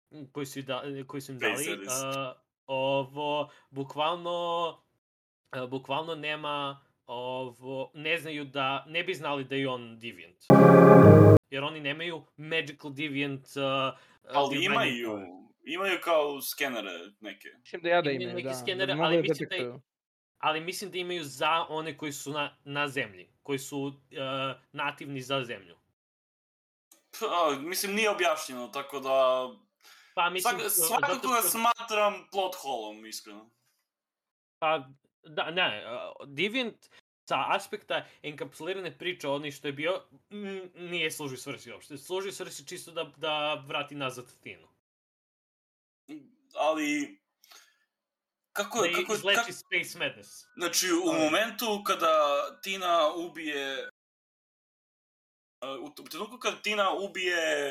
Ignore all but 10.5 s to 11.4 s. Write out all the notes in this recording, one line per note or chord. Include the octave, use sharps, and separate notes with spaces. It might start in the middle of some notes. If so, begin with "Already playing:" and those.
Already playing: C#3 F3 G#3 C#4 G4
G#2 D#3 G#3